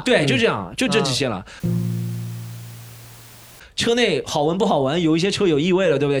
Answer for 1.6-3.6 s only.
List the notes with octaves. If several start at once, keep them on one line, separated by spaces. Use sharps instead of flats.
A#2 F3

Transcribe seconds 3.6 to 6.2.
车内好闻不好闻，有一些车有异味了，对不对？